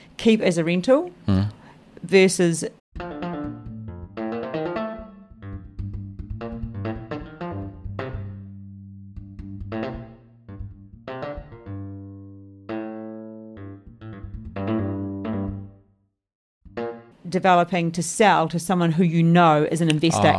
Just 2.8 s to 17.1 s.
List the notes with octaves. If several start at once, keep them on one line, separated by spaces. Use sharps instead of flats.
D#3
F3
D3
F3
D3
A#2
A2
F2
G2
A2
A#2
C3
D#3
F3
A3
G3
A2
G2
F2
G2
G2
G2
G2
A2
A#2
A#2
A#2
G2
A2
A#2
D3
F3
D#3
F3
G2
F2
F2
G2
C3
G2
G2
G2
G2
A2
C3
A#2
G2
G2
G2
A#2
C3
D3
D3
A#2
G2
A2
G2
A#2
A2
G2
G2
A2
F2
G2
A2
G2
A2
G2
G2
G2
A#2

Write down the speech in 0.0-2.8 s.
keep as a rental Mm. versus